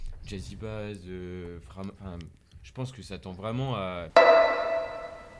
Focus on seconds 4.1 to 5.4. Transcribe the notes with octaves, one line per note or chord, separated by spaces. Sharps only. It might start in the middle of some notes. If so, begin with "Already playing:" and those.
E5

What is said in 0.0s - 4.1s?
Jazzy Baz, euh, Fram- enfin, je pense que ça tend vraiment à.